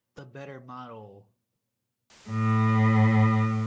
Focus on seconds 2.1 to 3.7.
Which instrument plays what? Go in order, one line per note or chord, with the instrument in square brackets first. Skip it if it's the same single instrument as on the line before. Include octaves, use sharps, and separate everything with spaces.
[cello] A2